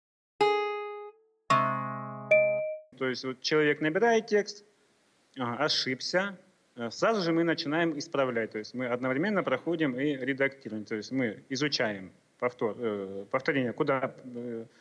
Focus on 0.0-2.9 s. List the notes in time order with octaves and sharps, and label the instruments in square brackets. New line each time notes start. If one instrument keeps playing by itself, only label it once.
[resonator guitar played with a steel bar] G#4
[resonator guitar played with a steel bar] C3 G#3 [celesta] C#6
[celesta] D#5 D7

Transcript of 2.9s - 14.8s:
То есть вот человек набирает текст– ошибся, э, сразу же мы начинаем исправлять. То есть мы одновременно проходим и редактируем. То есть мы изучаем повтор, э, повторение, куда, э,